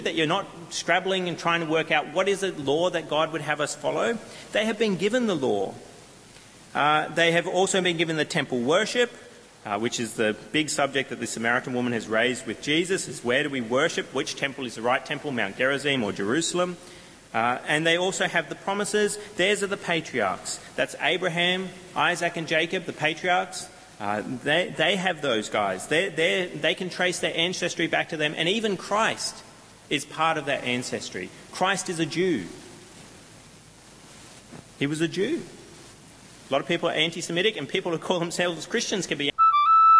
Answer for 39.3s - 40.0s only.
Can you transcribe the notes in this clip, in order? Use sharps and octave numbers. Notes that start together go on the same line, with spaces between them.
E6
D6
E6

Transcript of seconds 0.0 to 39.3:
That you're not scrabbling and trying to work out what is the law that God would have us follow? They have been given the law. Uh, they have also been given the temple worship uh, which is the big subject that the Samaritan woman has raised with Jesus, is where do we worship? Which temple is the right temple, Mount Gerizim or Jerusalem? Uh, and they also have the promises. Theirs are the patriarchs. That's Abraham, Isaac, and Jacob, the patriarchs. Uh, they, they have those guys. They're, they're, they can trace their ancestry back to them, and even Christ is part of that ancestry. Christ is a Jew. He was a Jew. A lot of people are anti Semitic, and people who call themselves Christians can be